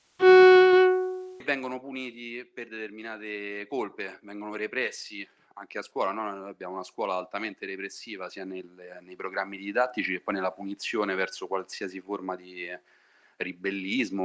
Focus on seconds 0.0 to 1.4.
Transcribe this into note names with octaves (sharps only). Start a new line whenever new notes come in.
F#4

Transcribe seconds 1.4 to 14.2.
vengono puniti per determinate colpe, vengono repressi anche a scuola. No? Noi abbiamo una scuola altamente repressiva sia nel, nei programmi didattici che poi nella punizione verso qualsiasi forma di ribellismo